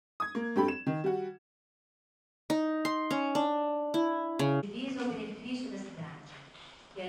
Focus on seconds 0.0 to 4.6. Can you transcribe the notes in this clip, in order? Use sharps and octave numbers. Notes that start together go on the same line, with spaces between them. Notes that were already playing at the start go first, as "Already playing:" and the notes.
D#6 G#6
A#3
G2 C4 G4 A4 B5
E7
D#3
G3 F#4
D#4
C6
C#4
D4
E4
C#3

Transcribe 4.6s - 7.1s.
visa o benefício da cidade. Que a